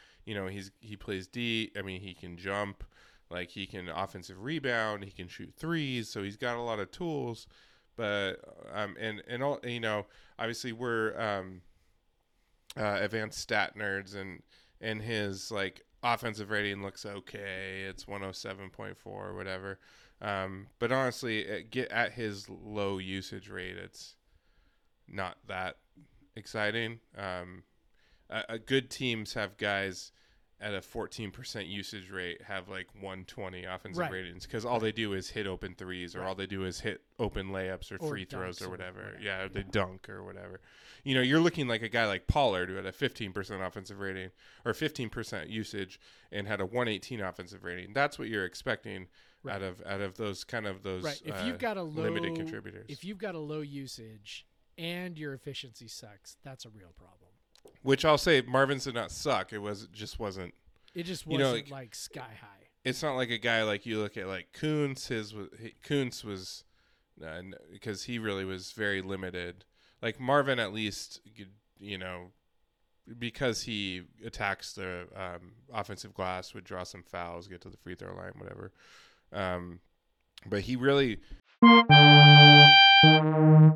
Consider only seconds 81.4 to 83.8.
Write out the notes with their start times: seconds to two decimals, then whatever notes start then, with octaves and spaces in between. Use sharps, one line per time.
81.62 A#3 C6
81.89 D3 G5
83.03 D#3